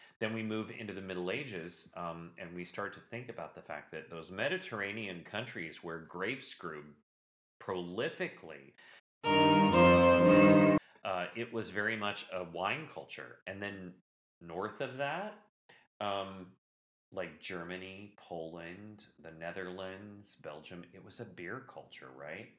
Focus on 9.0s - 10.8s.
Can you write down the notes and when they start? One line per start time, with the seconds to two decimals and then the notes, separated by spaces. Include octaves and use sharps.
9.24 G2 D#3 A#4
9.72 F2 F3 C5
10.20 G2 D#3 C5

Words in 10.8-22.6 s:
uh, it was very much a wine culture. And then north of that, um, like Germany, Poland, the Netherlands, Belgium, it was a beer culture, right?